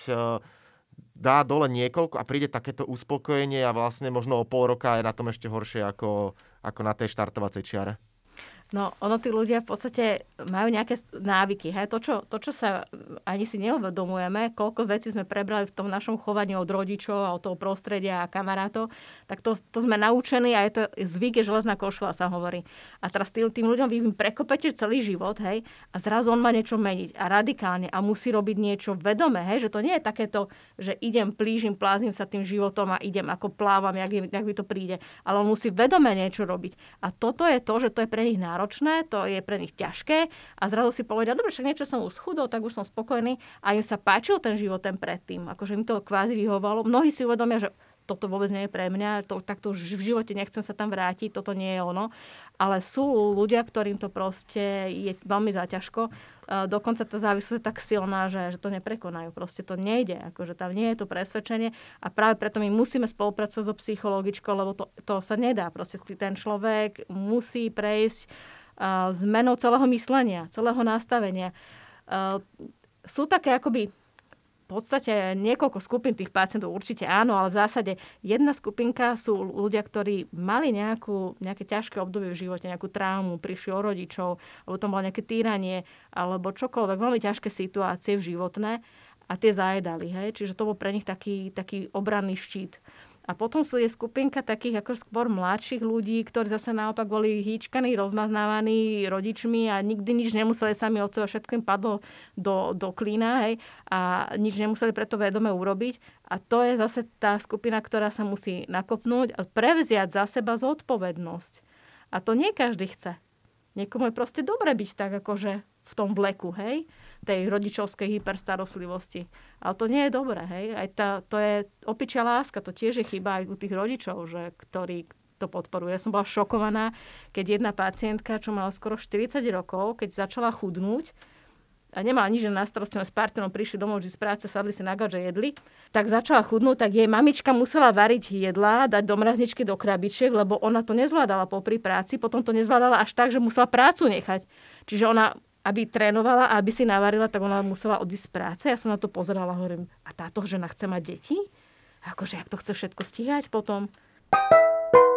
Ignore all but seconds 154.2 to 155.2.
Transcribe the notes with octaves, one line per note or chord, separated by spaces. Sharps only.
G5 D#6
E5
B4 C6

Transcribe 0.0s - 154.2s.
e, dá dole niekoľko a príde takéto uspokojenie a vlastne možno o pol roka je na tom ešte horšie ako, ako na tej štartovacej čiare? No, ono tí ľudia v podstate majú nejaké návyky. Hej? To, čo, to, čo sa ani si neuvedomujeme, koľko vecí sme prebrali v tom našom chovaní od rodičov a od toho prostredia a kamarátov, tak to, to sme naučení a je to zvyk, je železná košela, sa hovorí. A teraz tým, tým ľuďom vy im prekopete celý život, hej, a zrazu on má niečo meniť a radikálne a musí robiť niečo vedome, hej, že to nie je takéto, že idem, plížim, plázim sa tým životom a idem ako plávam, jak, jak by to príde. Ale on musí vedome niečo robiť. A toto je to, že to je pre nich náročné náročné, to je pre nich ťažké a zrazu si povedia, dobre, však niečo som už schudol, tak už som spokojný a im sa páčil ten život ten predtým, akože im to kvázi vyhovalo. Mnohí si uvedomia, že toto vôbec nie je pre mňa, to, takto v živote nechcem sa tam vrátiť, toto nie je ono. Ale sú ľudia, ktorým to proste je veľmi záťažko. Dokonca tá závislosť je tak silná, že, že to neprekonajú. Proste to nejde. Akože tam nie je to presvedčenie a práve preto my musíme spolupracovať so psychologičkou, lebo to, to sa nedá. Proste ten človek musí prejsť zmenou celého myslenia, celého nastavenia. Sú také akoby podstate niekoľko skupín tých pacientov určite áno, ale v zásade jedna skupinka sú ľudia, ktorí mali nejakú, nejaké ťažké obdobie v živote, nejakú traumu, prišli o rodičov, alebo to bolo nejaké týranie, alebo čokoľvek, veľmi ťažké situácie v životné a tie zajedali. Hej? Čiže to bol pre nich taký, taký obranný štít. A potom sú je skupinka takých ako skôr mladších ľudí, ktorí zase naopak boli hýčkaní, rozmaznávaní rodičmi a nikdy nič nemuseli sami od seba, všetko im padlo do, do klína hej, a nič nemuseli preto vedome urobiť. A to je zase tá skupina, ktorá sa musí nakopnúť a prevziať za seba zodpovednosť. A to nie každý chce. Niekomu je proste dobre byť tak akože v tom vleku, hej, tej rodičovskej hyperstarostlivosti. Ale to nie je dobré, hej. Aj tá, to je opičia láska, to tiež je chyba aj u tých rodičov, že, ktorí to podporujú. Ja som bola šokovaná, keď jedna pacientka, čo mala skoro 40 rokov, keď začala chudnúť, a nemala nič na starosti, s partnerom prišli domov z práce, sadli si na a jedli, tak začala chudnúť, tak jej mamička musela variť jedla, dať do mrazničky do krabičiek, lebo ona to nezvládala popri práci, potom to nezvládala až tak, že musela prácu nechať. Čiže ona, aby trénovala a aby si navarila, tak ona musela odísť z práce. Ja sa na to pozerala, hovorím, a táto žena chce mať deti? Akože, jak to chce všetko stíhať potom?